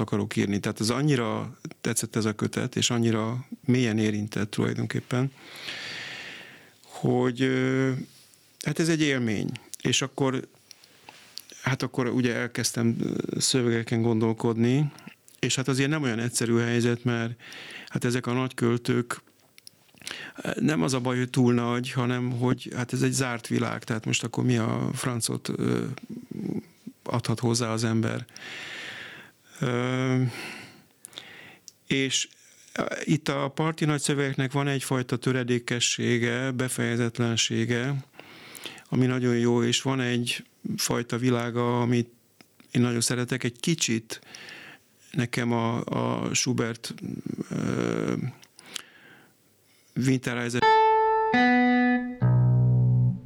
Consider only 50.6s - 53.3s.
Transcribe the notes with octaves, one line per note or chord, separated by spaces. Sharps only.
A4
B3
B1